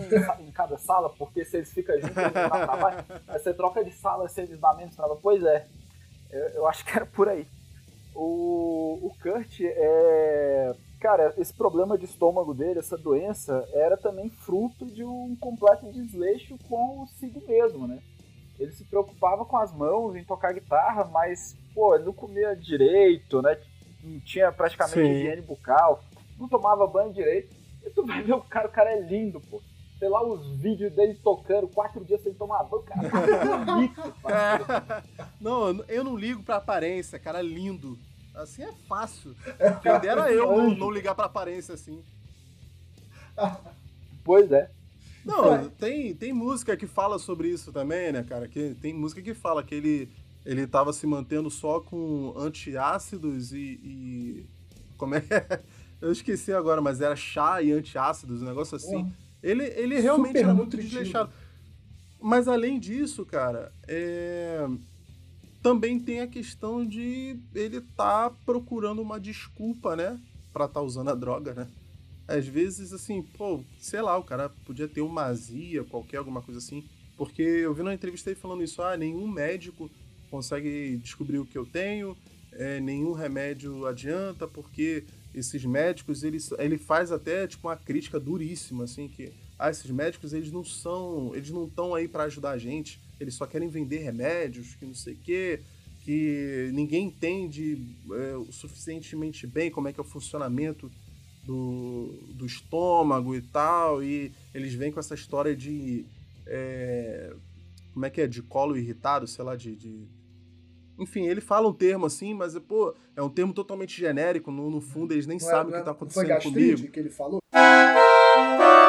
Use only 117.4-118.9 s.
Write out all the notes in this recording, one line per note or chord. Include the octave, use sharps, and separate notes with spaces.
C4 E4 E5 F#5 G#5 B5
A#4 C5 E5 G5
C4 E5
D#4 F4 F#4 C#5 D5 E5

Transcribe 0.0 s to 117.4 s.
em, em cada sala, porque se eles ficam juntos eles não dá trabalho. Aí você troca de sala se eles dão menos trabalho. Pois é, eu, eu, acho que era por aí. O, o Kurt, é, cara, esse problema de estômago dele, essa doença, era também fruto de um completo desleixo com o si mesmo, né? Ele se preocupava com as mãos em tocar guitarra, mas, pô, ele não comia direito, né? Não tinha praticamente Sim. higiene bucal, não tomava banho direito. E tu vai ver o cara, o cara é lindo, pô. Sei lá, os vídeos dele tocando quatro dias sem tomar banho, cara. É bonito, não, eu não ligo pra aparência, cara, lindo. Assim é fácil. Quem dera eu não, não ligar pra aparência assim. Pois é. Não, tem, tem música que fala sobre isso também, né, cara? Que, tem música que fala que ele ele estava se mantendo só com antiácidos e, e. Como é? Eu esqueci agora, mas era chá e antiácidos, um negócio assim. Ele, ele realmente era muito desleixado. Mas além disso, cara, é... também tem a questão de ele tá procurando uma desculpa, né? Pra estar tá usando a droga, né? Às vezes, assim, pô, sei lá, o cara podia ter uma azia, qualquer alguma coisa assim Porque eu vi numa entrevista ele falando isso, ah, nenhum médico consegue descobrir o que eu tenho, é, nenhum remédio adianta, porque esses médicos, eles, ele faz até tipo uma crítica duríssima, assim, que ah, esses médicos, eles não são, eles não estão aí para ajudar a gente, eles só querem vender remédios, que não sei o quê, que ninguém entende é, o suficientemente bem como é que é o funcionamento do, do estômago e tal, e eles vêm com essa história de. É, como é que é? De colo irritado, sei lá, de, de. Enfim, ele fala um termo assim, mas pô, é um termo totalmente genérico, no, no fundo eles nem não sabem é, o que está acontecendo foi gastrite comigo. que ele falou